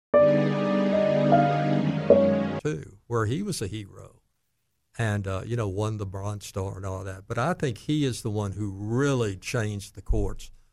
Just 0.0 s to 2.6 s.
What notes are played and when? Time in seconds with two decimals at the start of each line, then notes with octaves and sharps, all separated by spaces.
0.13 D3 G3 B3 D#4 G#4 D5
0.92 D#5
1.32 F5
1.71 F#2 D#3 G#3 C#4
2.10 C#5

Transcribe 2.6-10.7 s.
II, where he was a hero and, uh, you know, won the Bronze Star and all that. But I think he is the one who really changed the courts